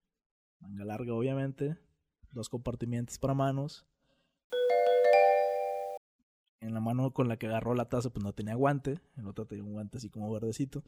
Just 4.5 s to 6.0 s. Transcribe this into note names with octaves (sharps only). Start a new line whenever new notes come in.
B4
D5 F5
B4
D5 F5
G5